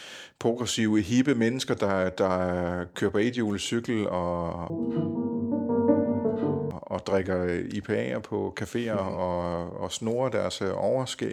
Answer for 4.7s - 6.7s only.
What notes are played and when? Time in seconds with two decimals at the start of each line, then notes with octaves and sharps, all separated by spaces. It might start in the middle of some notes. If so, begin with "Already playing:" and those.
Already playing: E3
4.78 A#3
4.96 E3
5.15 A#3
5.33 A#3
5.51 D4
5.69 A#3
5.88 D4
6.06 A#3
6.25 A3
6.43 D3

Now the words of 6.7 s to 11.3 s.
og drikker IPA'er på caféer mm-hmm. og, og snorer deres øh, overskæg.